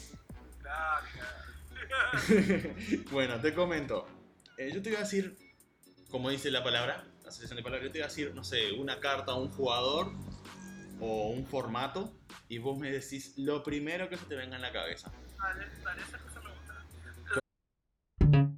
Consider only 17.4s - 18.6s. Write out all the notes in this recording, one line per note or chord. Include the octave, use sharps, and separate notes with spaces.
D3
C#3